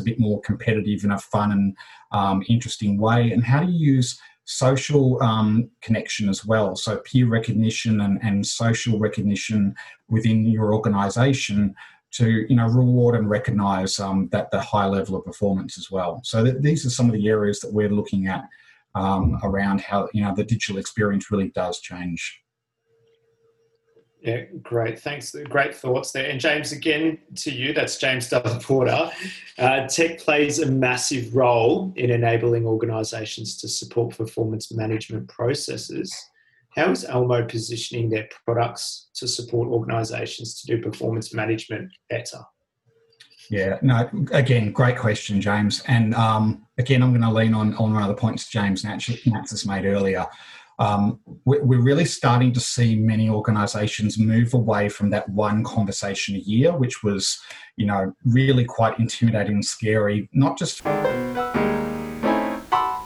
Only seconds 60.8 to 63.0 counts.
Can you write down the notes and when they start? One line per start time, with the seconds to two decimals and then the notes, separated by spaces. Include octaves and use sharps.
60.85 D3 D#3 G#3 D4
61.05 B2 C5
61.35 B4 F#5 E6
61.54 D#2 G3 G#3 D#4
62.23 A3 C4 C#4 D#4 E4 G#5
62.72 F#5 A5 B5 C6 D6 E6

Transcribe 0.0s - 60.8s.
bit more competitive in a fun and um, interesting way? And how do you use social um, connection as well. So peer recognition and, and social recognition within your organization to you know reward and recognise um, that the high level of performance as well. So th- these are some of the areas that we're looking at um, around how you know the digital experience really does change. Yeah, great. Thanks. Great thoughts there. And James, again to you, that's James Porter. Uh, tech plays a massive role in enabling organisations to support performance management processes. How is Elmo positioning their products to support organisations to do performance management better? Yeah, no, again, great question, James. And um, again, I'm going to lean on, on one of the points James Nats has made earlier. Um, we're really starting to see many organisations move away from that one conversation a year, which was, you know, really quite intimidating and scary, not just